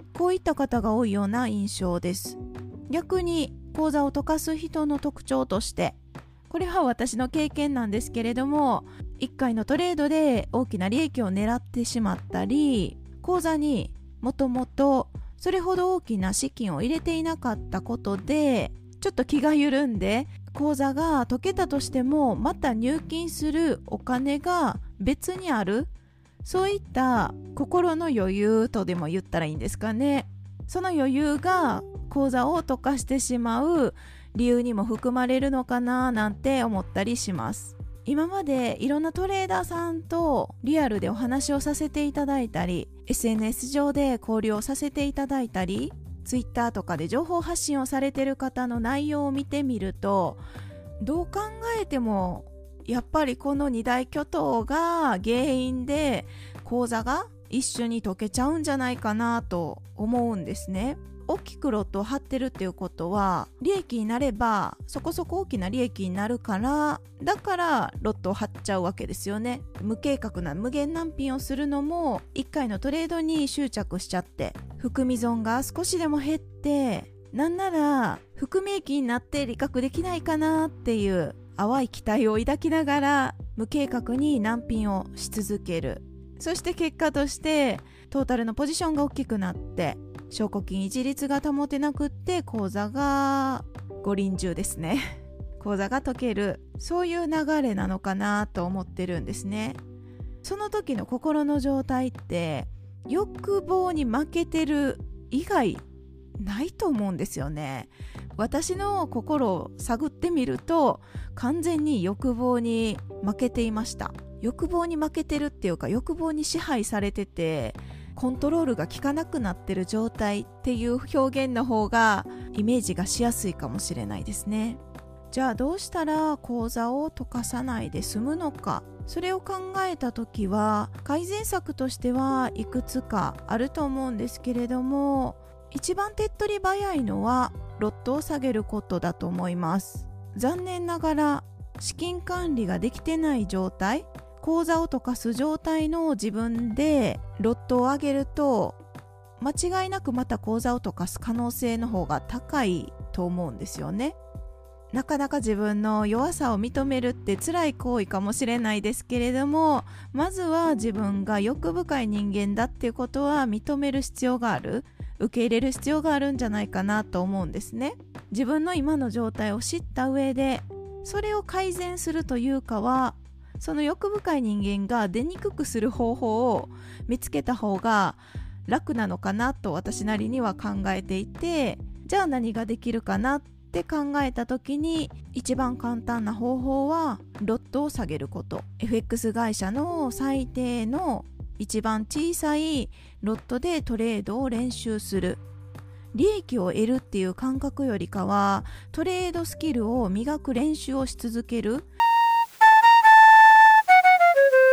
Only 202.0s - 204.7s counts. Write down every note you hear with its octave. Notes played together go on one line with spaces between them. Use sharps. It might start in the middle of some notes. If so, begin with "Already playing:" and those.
Already playing: A#5
A5
A#5
A5
F#5
F#5
F5
C#5
C5